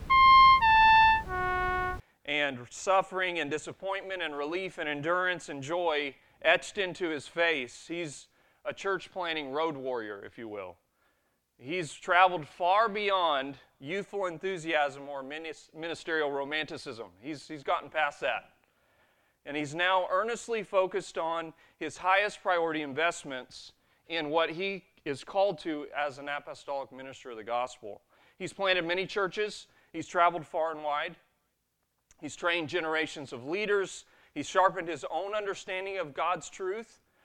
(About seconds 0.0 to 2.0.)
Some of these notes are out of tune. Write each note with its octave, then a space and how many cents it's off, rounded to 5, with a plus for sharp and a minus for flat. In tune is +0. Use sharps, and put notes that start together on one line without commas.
C6 +20
A5 +10
F#4 -20